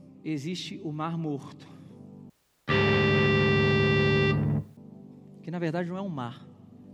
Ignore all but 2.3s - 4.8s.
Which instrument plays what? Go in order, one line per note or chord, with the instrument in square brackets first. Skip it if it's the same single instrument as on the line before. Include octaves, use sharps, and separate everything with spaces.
[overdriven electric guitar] D2 G#2 [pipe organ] G4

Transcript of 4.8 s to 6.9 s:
que na verdade não é um mar,